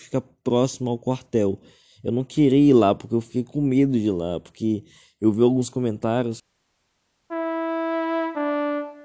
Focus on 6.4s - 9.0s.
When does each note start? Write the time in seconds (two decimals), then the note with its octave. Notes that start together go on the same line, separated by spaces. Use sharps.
7.32 E4
8.36 D4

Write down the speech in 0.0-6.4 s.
fica próxima ao quartel. Eu não queria ir lá porque eu fiquei com medo de ir lá, porque eu vi alguns comentários